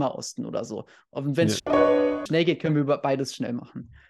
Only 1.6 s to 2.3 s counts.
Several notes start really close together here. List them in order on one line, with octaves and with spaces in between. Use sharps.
D4 D#5 C#5 B4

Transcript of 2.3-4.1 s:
schnell geht, können wir über beides schnell machen.